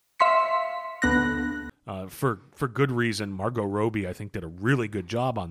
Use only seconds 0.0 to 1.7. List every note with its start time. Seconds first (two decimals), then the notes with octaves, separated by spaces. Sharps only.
0.20 E5 F5 C6 B6 C#7
1.02 D2 B3 F#6 A#6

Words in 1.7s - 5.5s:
uh, for for good reason margot robbie i think did a really good job on